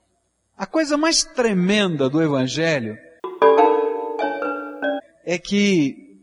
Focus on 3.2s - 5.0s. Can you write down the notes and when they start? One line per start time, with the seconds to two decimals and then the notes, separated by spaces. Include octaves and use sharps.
3.24 F#4
3.42 C#4 G4 A4 D5 G#5 B5
3.57 D4 D#4 A#4 F5 G5 A5
4.19 D4 C#5 E5 G#5
4.42 D4 B4
4.82 C#4 D5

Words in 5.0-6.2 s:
é que